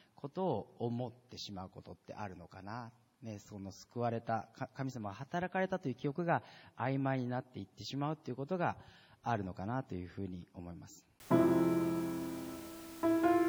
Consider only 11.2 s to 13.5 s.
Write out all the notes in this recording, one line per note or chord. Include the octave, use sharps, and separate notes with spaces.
F2 C3 F3 G#3 C4 E4
E4
F4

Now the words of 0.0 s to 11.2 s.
ことを思ってしまうことってあるのかな。ね、その救われた、神様が働かれたという記憶が曖昧になっていってしまうということがあるのかなというふうに思います。